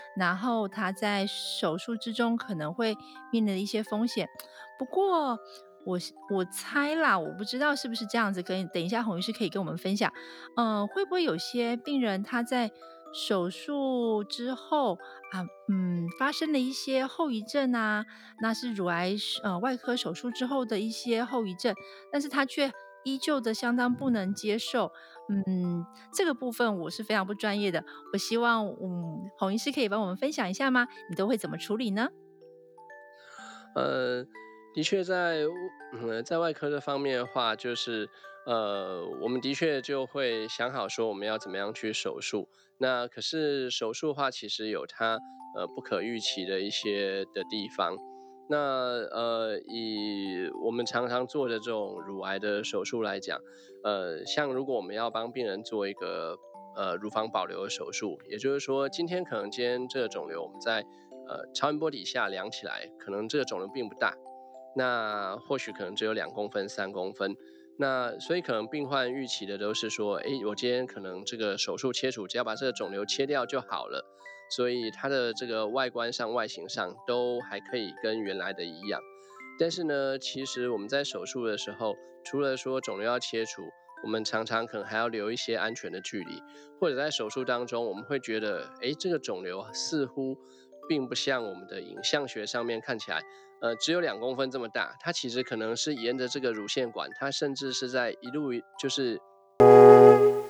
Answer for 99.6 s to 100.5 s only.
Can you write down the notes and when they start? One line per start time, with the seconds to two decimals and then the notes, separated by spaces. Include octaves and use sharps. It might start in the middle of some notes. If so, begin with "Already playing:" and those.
Already playing: B2 G#4